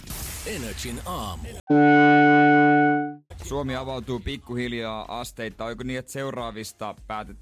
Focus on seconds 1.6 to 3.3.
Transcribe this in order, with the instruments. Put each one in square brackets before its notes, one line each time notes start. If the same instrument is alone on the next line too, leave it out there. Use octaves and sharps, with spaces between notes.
[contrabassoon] D3 [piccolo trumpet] F#5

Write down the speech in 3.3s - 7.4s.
Suomi avautuu pikkuhiljaa asteita. Oiko niin, että seuraavista päätet...